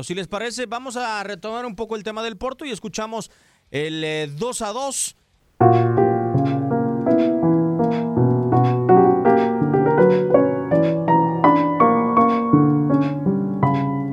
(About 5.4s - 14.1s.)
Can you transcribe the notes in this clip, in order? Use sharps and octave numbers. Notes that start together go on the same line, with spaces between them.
A#2 F#4
A#2 G4
C#3
A#3
B3 E4
E3
A#3
B2
B2 F#4
F#3 F#4
G4
F#4
A#3 G4
D3
G4
A#4
F#3 B4
B4
C#4 C#5
E3 D5
E3 A#5
D4 B5
A#3 C#6
A#3 C#6
D3
C#4
G3
C#3 B5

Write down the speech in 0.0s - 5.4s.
Si les parece, vamos a retomar un poco el tema del Porto y escuchamos el 2 a 2